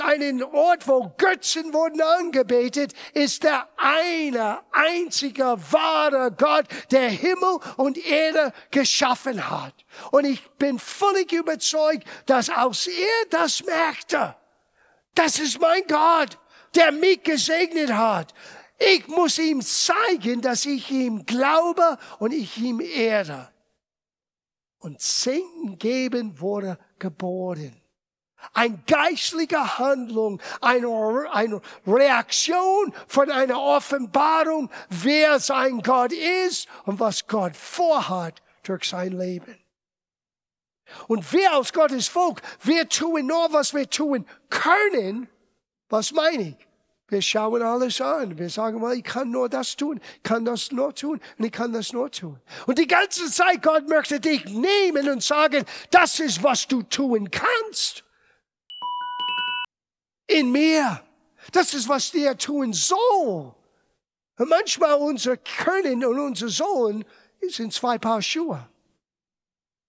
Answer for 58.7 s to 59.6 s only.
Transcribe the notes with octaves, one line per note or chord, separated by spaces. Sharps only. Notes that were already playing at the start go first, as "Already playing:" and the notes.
Already playing: F#7
B5
F#6
B5 F#7
E7
F#6 F#7
E7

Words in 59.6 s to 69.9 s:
in mir. Das ist, was der tun soll. Und manchmal unser Können und unser Sollen sind zwei Paar Schuhe.